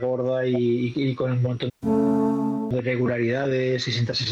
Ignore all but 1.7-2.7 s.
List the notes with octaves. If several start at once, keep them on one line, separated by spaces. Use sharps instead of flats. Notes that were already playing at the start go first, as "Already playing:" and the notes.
C#3 A3 C#4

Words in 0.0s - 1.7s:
gorda y, con un montón